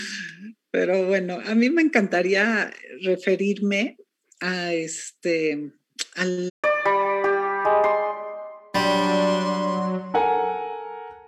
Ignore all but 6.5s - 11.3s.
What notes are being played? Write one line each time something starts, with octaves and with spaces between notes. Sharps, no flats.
D5
G3
G4
G#3
C6
F#3 G3 D4 C6
A4 A#4 F#5 G#5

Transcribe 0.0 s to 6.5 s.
Pero bueno, a mí me encantaría referirme a este